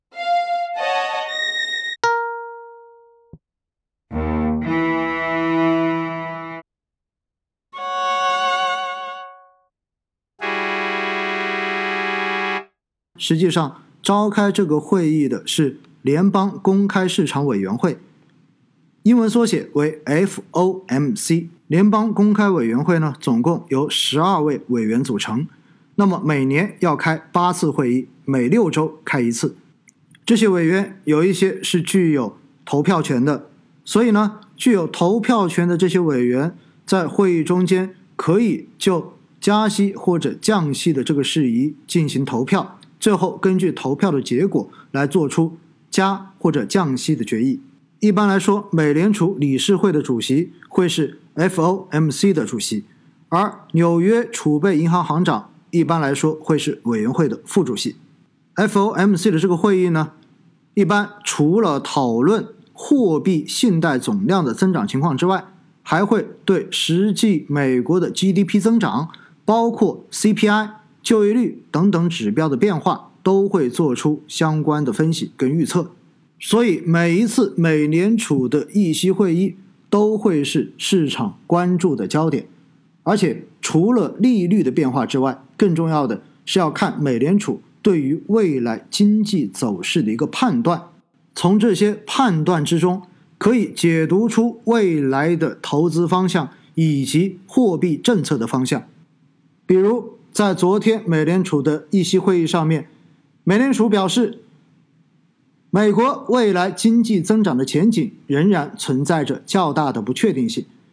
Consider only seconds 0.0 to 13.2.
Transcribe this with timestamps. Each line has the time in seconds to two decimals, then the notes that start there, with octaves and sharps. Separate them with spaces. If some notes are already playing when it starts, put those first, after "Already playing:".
0.15 F5
0.77 C#5 D#5 F#5 A5
1.29 A#6
2.04 A#4
4.12 D#2
4.64 E3
7.78 C#5 F#5
10.41 G3 E4 F#4 G#4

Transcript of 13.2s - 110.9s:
实际上召开这个会议的是联邦公开市场委员会，英文缩写为 FOMC。联邦公开委员会呢，总共由十二位委员组成。那么每年要开八次会议，每六周开一次。这些委员有一些是具有投票权的，所以呢，具有投票权的这些委员在会议中间可以就。加息或者降息的这个事宜进行投票，最后根据投票的结果来做出加或者降息的决议。一般来说，美联储理事会的主席会是 FOMC 的主席，而纽约储备银行行长一般来说会是委员会的副主席。FOMC 的这个会议呢，一般除了讨论货币信贷总量的增长情况之外，还会对实际美国的 GDP 增长，包括 CPI、就业率等等指标的变化，都会做出相关的分析跟预测。所以每一次美联储的议息会议都会是市场关注的焦点。而且除了利率的变化之外，更重要的是要看美联储对于未来经济走势的一个判断。从这些判断之中。可以解读出未来的投资方向以及货币政策的方向。比如，在昨天美联储的议息会议上面，美联储表示，美国未来经济增长的前景仍然存在着较大的不确定性，